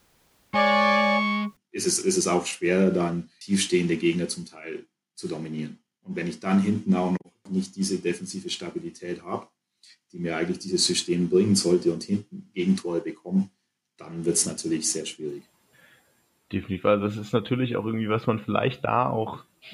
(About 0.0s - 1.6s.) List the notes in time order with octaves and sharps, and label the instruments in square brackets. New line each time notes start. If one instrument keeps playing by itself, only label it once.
[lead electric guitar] G#3 [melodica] C#5 G#5 [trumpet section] D5 [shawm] C#6